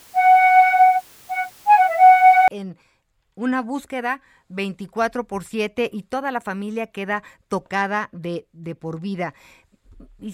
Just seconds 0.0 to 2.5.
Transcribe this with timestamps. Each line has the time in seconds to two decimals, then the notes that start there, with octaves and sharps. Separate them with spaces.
0.15 F#5
1.29 F#5
1.67 G#5
1.77 F#5
1.88 E5
1.98 F#5